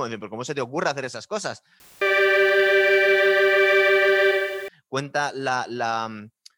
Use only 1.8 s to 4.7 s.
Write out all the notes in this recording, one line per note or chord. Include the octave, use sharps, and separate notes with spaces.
G4 D5